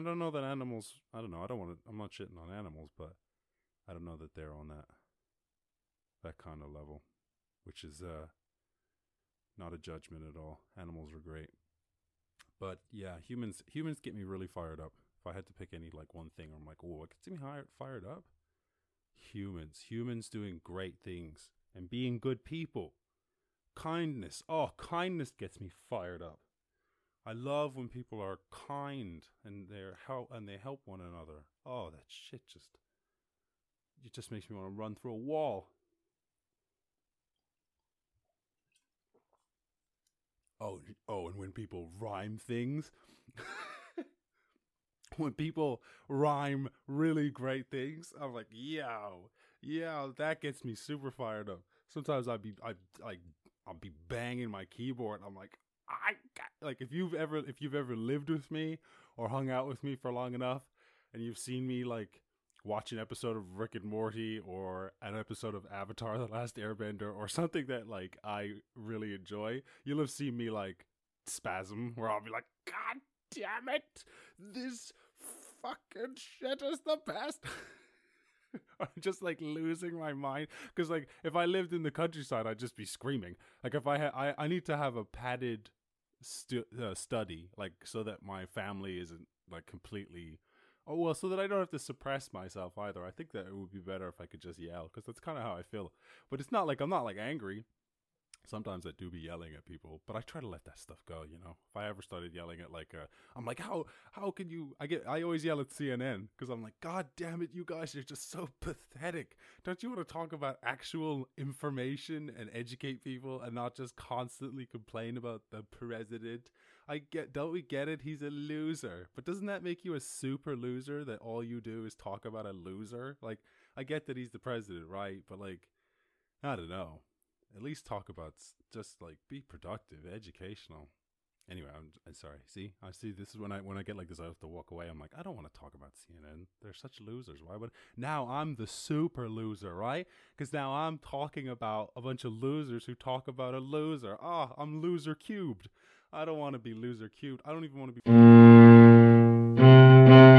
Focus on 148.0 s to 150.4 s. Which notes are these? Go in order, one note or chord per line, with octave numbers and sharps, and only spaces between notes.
A#2
C3
C3